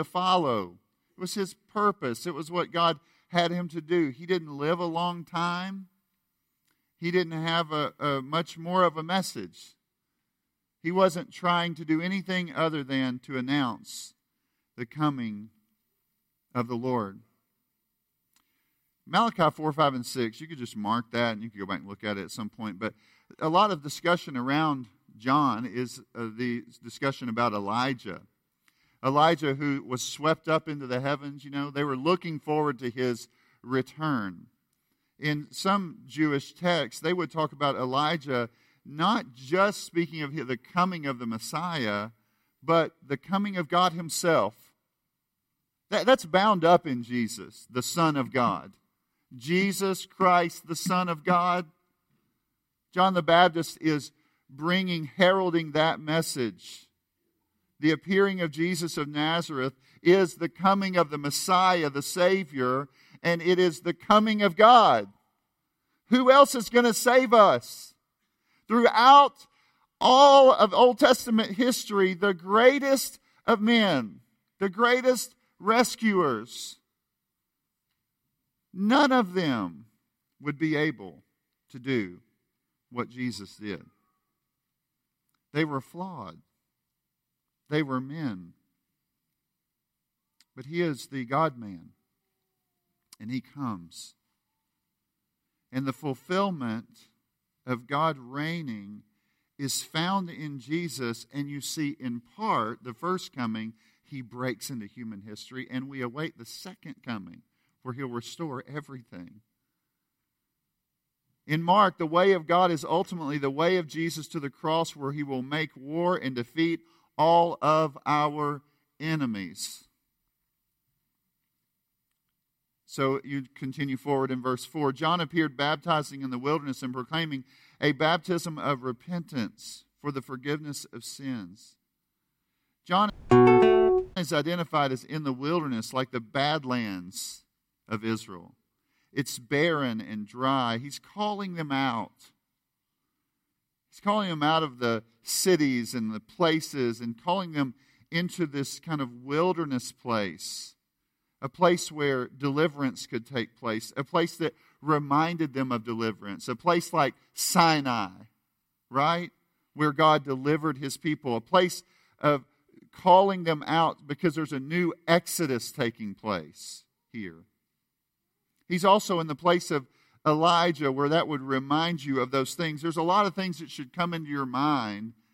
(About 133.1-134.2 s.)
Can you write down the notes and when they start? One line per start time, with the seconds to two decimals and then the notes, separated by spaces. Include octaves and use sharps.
133.31 B2 F#4
133.47 A4
133.62 A3